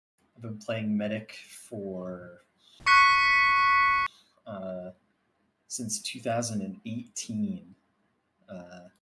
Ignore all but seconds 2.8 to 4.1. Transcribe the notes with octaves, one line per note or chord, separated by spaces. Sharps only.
C#6 F#6 B6 C#7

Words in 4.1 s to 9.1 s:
uh, since 2018. Uh,